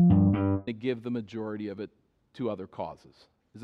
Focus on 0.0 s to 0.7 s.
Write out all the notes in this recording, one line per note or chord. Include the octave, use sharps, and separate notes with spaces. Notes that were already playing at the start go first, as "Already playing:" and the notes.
Already playing: F3
G2
G2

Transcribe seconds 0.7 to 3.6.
to give the majority of it to other causes. Is